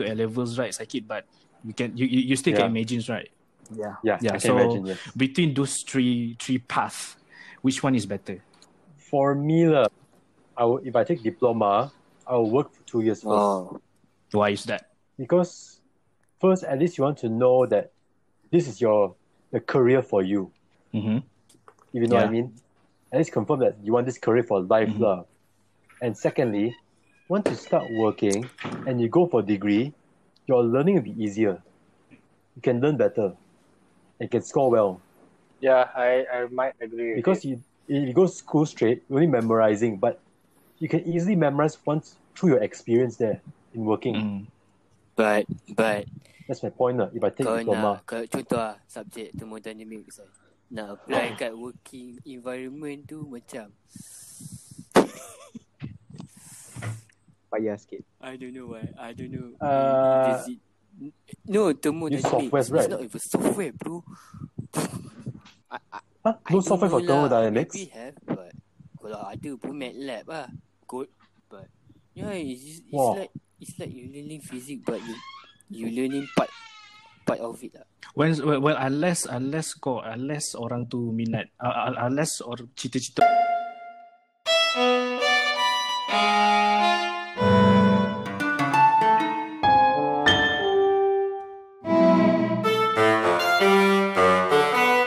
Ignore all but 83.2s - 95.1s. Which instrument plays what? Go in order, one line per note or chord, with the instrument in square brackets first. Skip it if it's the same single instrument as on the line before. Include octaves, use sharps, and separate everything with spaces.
[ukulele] F5
[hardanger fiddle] E5
B3
D5 F#5
B5
G#3 F5
F4
[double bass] F2 G#2 [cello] C3 A3 [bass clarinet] G3 [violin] B4
[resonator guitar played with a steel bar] G2
D4
C#3
A5
A3
D#4
[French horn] C4 [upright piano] G#5
[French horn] D3
[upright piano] A6 G7
[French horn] G4
[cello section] B2 F#3 G#3 E4
[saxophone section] A4
A2
F2
F5
G3
F#2
D3
B3